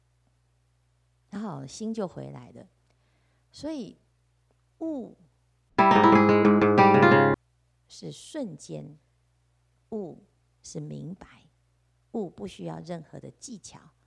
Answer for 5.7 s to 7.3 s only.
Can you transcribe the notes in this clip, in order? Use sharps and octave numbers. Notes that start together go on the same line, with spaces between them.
G3 E4
G#2 D#4
E4
G#2 G#4
G#3
G#2
G#2
G3 G4
C#3
F4
C#3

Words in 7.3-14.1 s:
是瞬间，悟是明白，悟不需要任何的技巧。